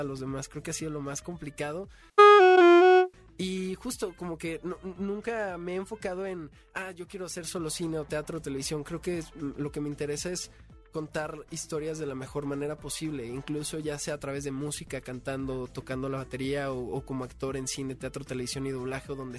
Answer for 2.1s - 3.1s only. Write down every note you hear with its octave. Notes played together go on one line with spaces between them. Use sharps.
G#4
F#4
F#4
F4
F#4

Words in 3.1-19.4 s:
Y justo como que nunca me he enfocado en, ah, yo quiero hacer solo cine o teatro o televisión. Creo que lo que me interesa es contar historias de la mejor manera posible, incluso ya sea a través de música, cantando, tocando la batería o, o como actor en cine, teatro, televisión y doblaje o donde